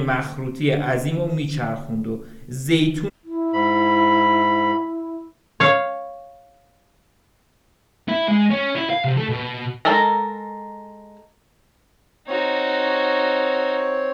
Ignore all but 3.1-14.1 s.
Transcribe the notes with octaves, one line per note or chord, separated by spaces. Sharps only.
E4
G#2 B5
C#5 F5
E4
G#3
C#4
E4
F5
C3
A3
B2
G#3 A4 A#4 A#5
C4 D#4 F#4 C#5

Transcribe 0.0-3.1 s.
مخروطی عظیم رو میچرخوند و زیتون